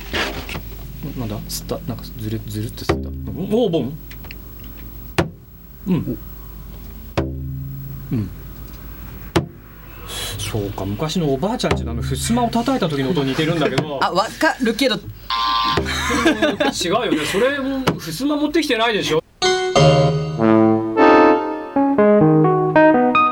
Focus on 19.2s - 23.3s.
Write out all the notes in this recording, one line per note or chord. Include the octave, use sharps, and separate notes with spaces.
F#4 C6
D#2 C#3 C6
A2
C4 C#4 D#4 F4 G4 A4
C#4
G#3
D#3
F#4
D#4
B3
D#6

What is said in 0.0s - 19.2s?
なんだ吸ったなんかずるずるって吸ったおおボンうん。うん。そうか昔のおばあちゃんちのあのふすまを叩いた時の音に似てるんだけど。あわかるけど。違うよね。それもふすま持ってきてないでしょ？